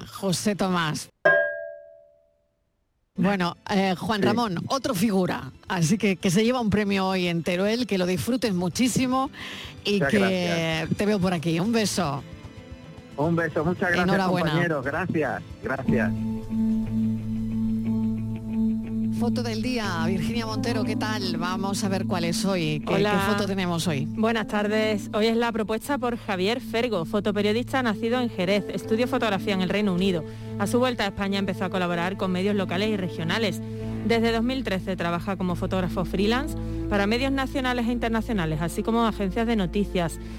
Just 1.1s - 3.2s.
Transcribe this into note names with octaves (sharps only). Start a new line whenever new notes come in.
D5 E5